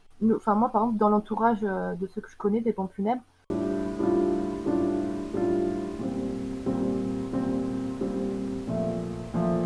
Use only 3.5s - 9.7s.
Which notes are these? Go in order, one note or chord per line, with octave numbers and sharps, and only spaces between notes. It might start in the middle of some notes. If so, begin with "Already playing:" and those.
Already playing: A2 G3 D4 F4
A2 G3 D4 F4
A2 G3 D4 F4
A2 G3 D4 F4
A#2 G3 C4
A#2 G3 C4
A#2 G3 C4
A#2 G3 C4
A#2 F3 A3
A#2 F3 A3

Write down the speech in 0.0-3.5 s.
nous- moi par exemple dans l'entourage de ceux que je connais des pompes funèbres,